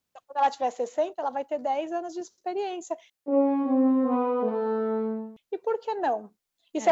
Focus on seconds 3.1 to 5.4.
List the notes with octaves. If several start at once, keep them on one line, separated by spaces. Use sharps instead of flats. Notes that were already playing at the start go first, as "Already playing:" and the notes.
C#4
C4
B3
A3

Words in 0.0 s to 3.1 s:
quando ela tiver 60, ela vai ter 10 anos de experiência.